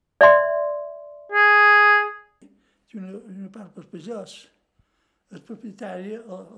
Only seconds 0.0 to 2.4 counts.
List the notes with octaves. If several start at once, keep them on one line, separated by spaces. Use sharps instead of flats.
D5 E5 C6
G#4